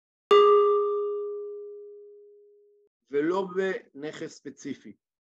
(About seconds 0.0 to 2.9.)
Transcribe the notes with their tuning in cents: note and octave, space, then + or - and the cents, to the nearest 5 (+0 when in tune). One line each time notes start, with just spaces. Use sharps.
G#4 -15 D6 +5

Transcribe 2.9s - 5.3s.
ולא בנכס ספציפי.